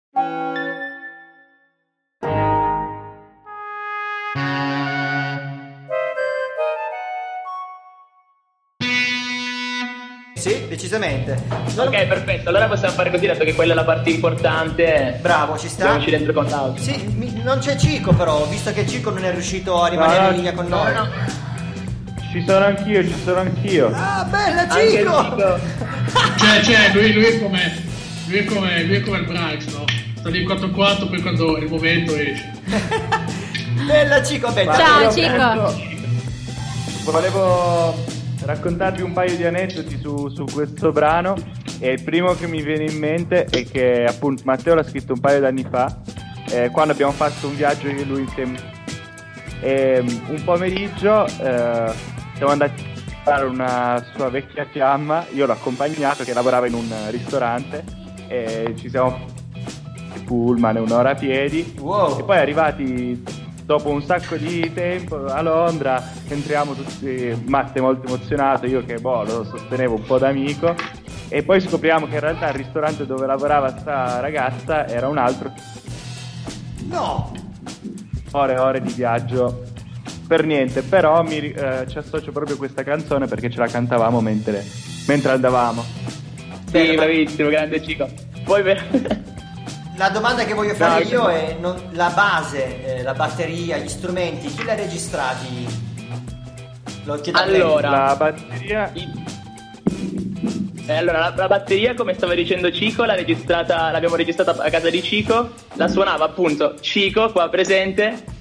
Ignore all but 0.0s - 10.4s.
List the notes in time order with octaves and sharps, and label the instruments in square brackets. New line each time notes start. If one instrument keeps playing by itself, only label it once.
[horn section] E3 C#4 [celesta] G5
[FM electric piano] A6
[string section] G#1 D#3 G#3 [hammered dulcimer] A#4 G5
[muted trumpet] G#4
[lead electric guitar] C#3 [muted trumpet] F#4
[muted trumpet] F#5
[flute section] C5 D#5 E5
C5 D5 G6
A#4 D#5 G#5
A5
F#5
C#6
[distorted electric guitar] B3